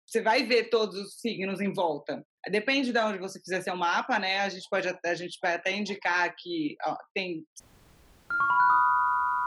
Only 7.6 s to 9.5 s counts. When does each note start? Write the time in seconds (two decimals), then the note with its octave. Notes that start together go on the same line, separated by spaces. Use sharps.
8.30 F6
8.40 C#6
8.50 B5
8.60 F#6
8.70 D#6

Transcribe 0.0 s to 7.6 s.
Você vai ver todos os signos em volta. Depende de onde você fizer seu mapa, né? A gente pode a gente vai até indicar que ó, tem